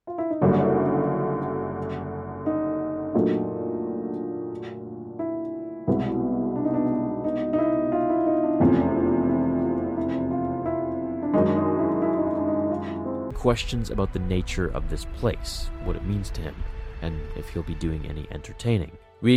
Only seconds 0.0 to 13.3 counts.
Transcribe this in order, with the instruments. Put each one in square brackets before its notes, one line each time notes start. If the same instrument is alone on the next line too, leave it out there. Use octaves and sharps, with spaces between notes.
[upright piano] F4
E4
D#4
[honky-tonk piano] F#1 F#2 D3 G3 [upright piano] D4
[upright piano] E4
E4
F4
D#4
[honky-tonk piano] A#2 F#3 A3 D4 F4
[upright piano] E4
[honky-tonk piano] C2 B2 G#3 B3 [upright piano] E4
[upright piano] D4
D#4
D4
D#4
D#4
E4
F4
E4
D#4
D4
[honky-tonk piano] F1 E2 C3 F3 [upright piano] C#4
[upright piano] C#4
D4
E4
F4
E4
F4
E4
D4
[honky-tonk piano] F#2 D#3 G#3 [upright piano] D#4
[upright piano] D4
D#4
E4
E4
D#4
E4
D4
D#4
E4
F4
E4
C4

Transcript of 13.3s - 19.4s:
questions about the nature of this place, what it means to him, and if he'll be doing any entertaining. We